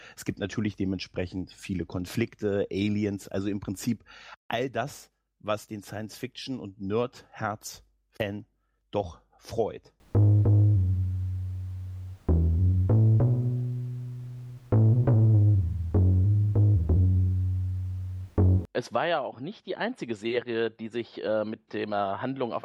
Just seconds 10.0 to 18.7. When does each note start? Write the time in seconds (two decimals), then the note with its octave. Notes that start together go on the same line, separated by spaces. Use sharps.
10.15 G#2
10.45 G#2
10.76 F#2
12.29 E2
12.59 F#2
12.89 A2
13.20 B2
14.72 A2
14.92 B2
15.07 B2
15.13 A2
15.34 G#2
15.55 F#2
15.63 E2
15.94 F#2
16.25 G#2
16.55 G#2
16.76 E2
16.89 E2
16.96 F#2
18.38 F#2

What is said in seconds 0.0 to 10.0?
Es gibt natürlich dementsprechend viele Konflikte, Aliens, also im Prinzip all das, was den Science-Fiction- und Nerd-Herz-Fan doch freut.